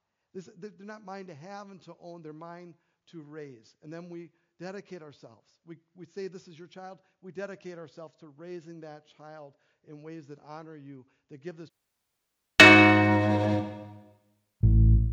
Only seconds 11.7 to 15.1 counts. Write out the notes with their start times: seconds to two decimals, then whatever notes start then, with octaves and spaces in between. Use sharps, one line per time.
12.60 G#2 F#4
14.63 A1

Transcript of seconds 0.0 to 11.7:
this, they're not mine to have and to own, they're mine to raise. And then we dedicate ourselves. We, we say this is your child. We dedicate ourselves to raising that child in ways that honor you, that give this